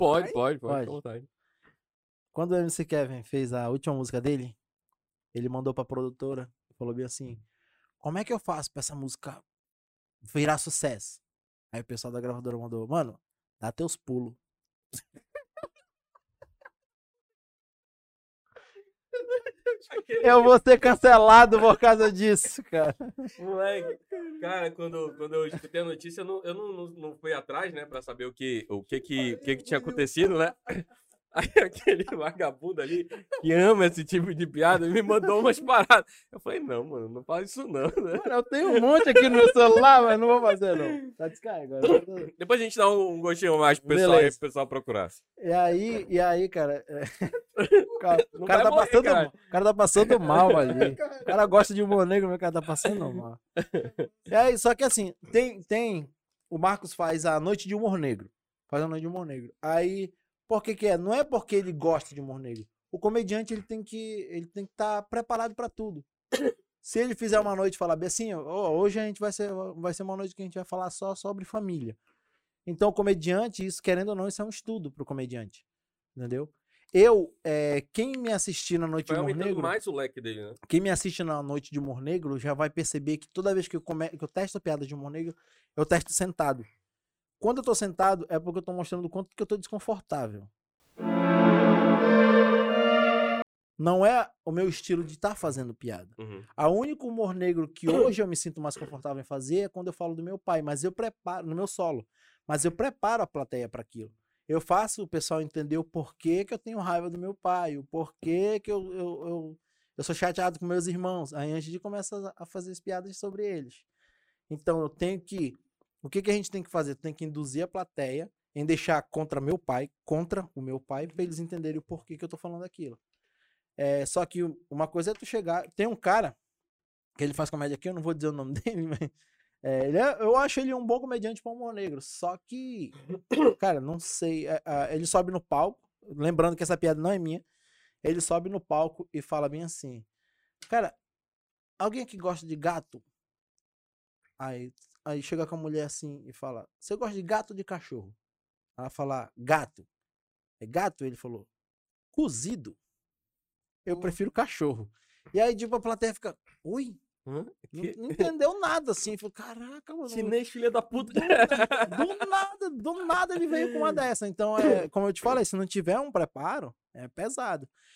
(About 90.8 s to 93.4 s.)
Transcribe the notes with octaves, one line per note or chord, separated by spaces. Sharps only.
F3 A3 C#4 D4 E4
A3 A#4 C5 D5
A#3 D5 D#5 F5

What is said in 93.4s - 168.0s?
Não é o meu estilo de estar fazendo piada. Uhum. A único humor negro que hoje eu me sinto mais confortável em fazer é quando eu falo do meu pai, mas eu preparo, no meu solo, mas eu preparo a plateia para aquilo. Eu faço o pessoal entender o porquê que eu tenho raiva do meu pai, o porquê que eu, eu, eu, eu sou chateado com meus irmãos. Aí antes de começar a fazer as piadas sobre eles. Então eu tenho que. O que, que a gente tem que fazer? Tem que induzir a plateia em deixar contra meu pai, contra o meu pai, para eles entenderem o porquê que eu tô falando aquilo. É, só que uma coisa é tu chegar. Tem um cara que ele faz comédia aqui, eu não vou dizer o nome dele, mas. é, é- eu acho ele um bom comediante para humor negro. Só que, cara, não sei. é, é, ele sobe no palco, lembrando que essa piada não é minha. Ele sobe no palco e fala bem assim: Cara, alguém aqui gosta de gato? Aí, aí chega com a mulher assim e fala: Você gosta de gato ou de cachorro? Ela fala: Gato. É gato? Ele falou: Cozido. Eu Hum. prefiro cachorro. E aí, tipo, a plateia fica: Ui? Hã? Não, Que- não entendeu nada assim. Falou: Caraca, mano. Chinês, filha da puta. Do nada, do nada ele veio com uma dessa. Então, é, como eu te falei, se não tiver um preparo, é pesado.